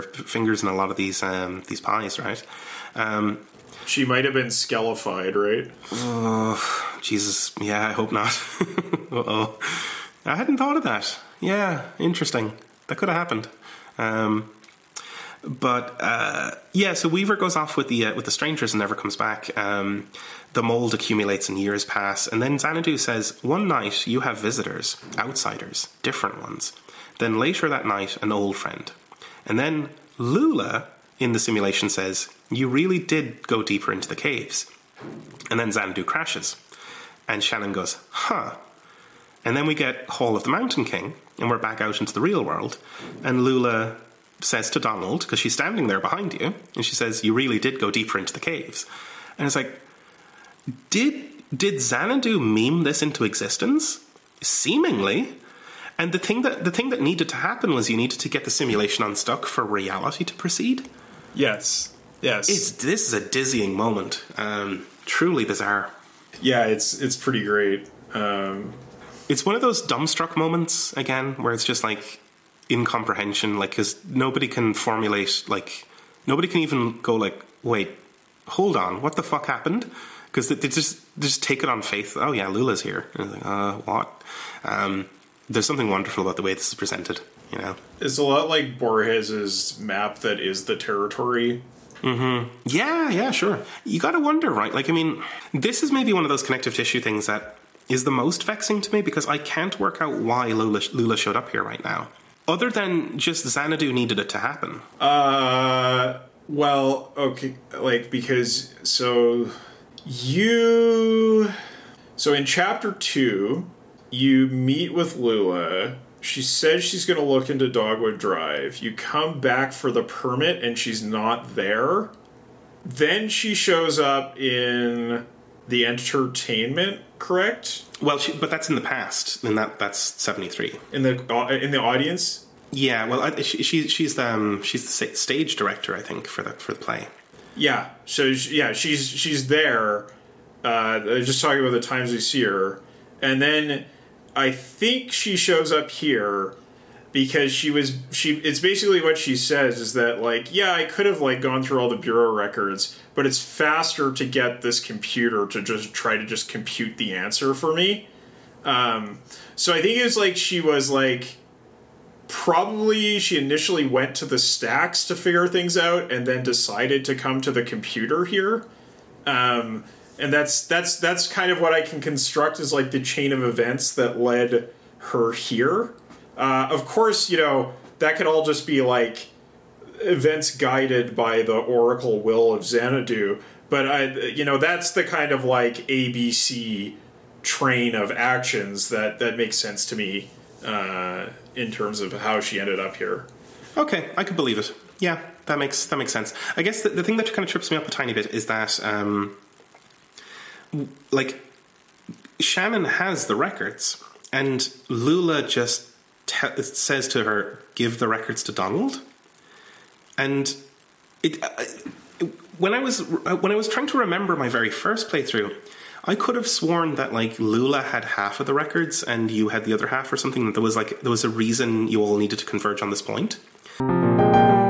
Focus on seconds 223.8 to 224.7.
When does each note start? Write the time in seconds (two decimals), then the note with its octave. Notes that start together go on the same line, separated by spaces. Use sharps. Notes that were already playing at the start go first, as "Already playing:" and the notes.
Already playing: C3 A#5
223.89 F3
224.03 A#2
224.18 G#3 G5
224.33 A#2 G5
224.49 G3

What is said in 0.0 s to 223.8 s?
fingers in a lot of these um, these pies, right? Um, she might have been scalified, right? Oh, Jesus. Yeah, I hope not. oh. I hadn't thought of that. Yeah, interesting. That could have happened. Um, but uh, yeah, so Weaver goes off with the uh, with the strangers and never comes back. Um, the mold accumulates and years pass, and then Xanadu says, "One night you have visitors, outsiders, different ones. Then later that night, an old friend, and then Lula in the simulation says, You really did go deeper into the caves. And then Xanadu crashes. And Shannon goes, Huh. And then we get Hall of the Mountain King, and we're back out into the real world. And Lula says to Donald, because she's standing there behind you, and she says, You really did go deeper into the caves. And it's like, did did Xanadu meme this into existence? Seemingly. And the thing that the thing that needed to happen was you needed to get the simulation unstuck for reality to proceed. Yes. Yes. It's this is a dizzying moment. Um, truly bizarre. yeah, it's it's pretty great. Um, It's one of those dumbstruck moments again, where it's just like incomprehension, like because nobody can formulate, like nobody can even go like, wait, hold on, what the fuck happened? Because they, they just they just take it on faith. Oh yeah, Lula's here. And like, uh, what? Um, there's something wonderful about the way this is presented. You know. it's a lot like Borges's map that is the territory. Yeah, yeah, sure. You got to wonder, right? Like, I mean, this is maybe one of those connective tissue things that is the most vexing to me because I can't work out why Lula, Lula showed up here right now. Other than just Xanadu needed it to happen. Uh, well, okay, like because so you so in chapter two, you meet with Lula. She says she's going to look into Dogwood Drive. You come back for the permit, and she's not there. Then she shows up in the entertainment, correct? Well, she, but that's in the past, and that that's seventy three. In the uh, in the audience. Yeah, well, I, she, she, she's the um, she's the stage director, I think, for the for the play. Yeah. So she- yeah, she's she's there. Uh, just talking about the times we see her, and then I think she shows up here because she was she. It's basically what she says is that like yeah, I could have like gone through all the bureau records, but it's faster to get this computer to just try to just compute the answer for me. Um, so I think it was like she was like probably she initially went to the stacks to figure things out and then decided to come to the computer here um, and that's that's that's kind of what i can construct is like the chain of events that led her here uh, of course you know that could all just be like events guided by the oracle will of xanadu but i you know that's the kind of like abc train of actions that that makes sense to me uh, in terms of how she ended up here. Okay, I could believe it. Yeah, that makes that makes sense. I guess the, the thing that kind of trips me up a tiny bit is that, um, like, Shannon has the records, and Lula just te- says to her, "Give the records to Donald," and it. Uh, when I was uh, when I was trying to remember my very first playthrough, I could have sworn that like Lula had half of the records and you had the other half or something. That there was like there was a reason you all needed to converge on this point.